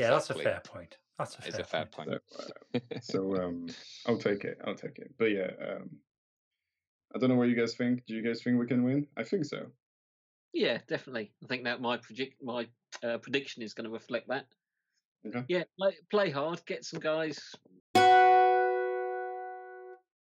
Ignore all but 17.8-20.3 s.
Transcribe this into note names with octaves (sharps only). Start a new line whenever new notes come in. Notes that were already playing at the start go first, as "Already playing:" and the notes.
F#4 B4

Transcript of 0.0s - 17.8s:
yeah, that's a fair point. That's a fair, a fair point. point. So, uh, so um, I'll take it. I'll take it. But yeah, um, I don't know what you guys think. Do you guys think we can win? I think so. Yeah, definitely. I think that my project my uh, prediction is going to reflect that. Okay. Yeah, play, play hard, get some guys.